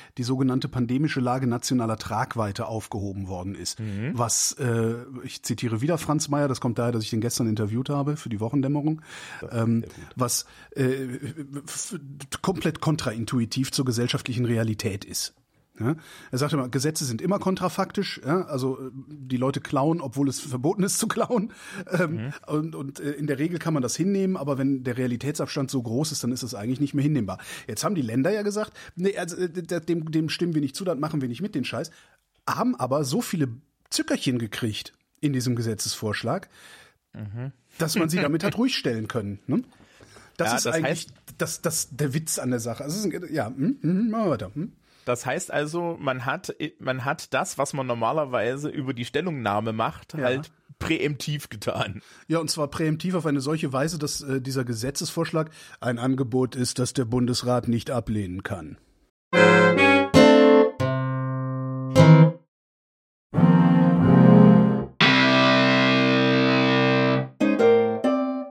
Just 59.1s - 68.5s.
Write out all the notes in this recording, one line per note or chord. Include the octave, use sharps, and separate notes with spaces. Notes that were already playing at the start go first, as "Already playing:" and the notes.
G#2 F3 F#3 C5
G2 C#4
A3 C4 D4 F4
C3
D#3 E3 C4
B2 D#3 F3 A#3 C4
C2 C3 F3 G#3 A#3 C4
C3 G3
G#3 C#4 D#4 C5
A2 A#4 C5 D5
C4 D5